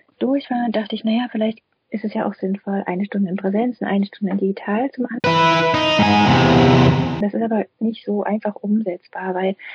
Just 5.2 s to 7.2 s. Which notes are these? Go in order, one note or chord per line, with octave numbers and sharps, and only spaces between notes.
E4 B4
D#4
G#2 G#5
E2 C3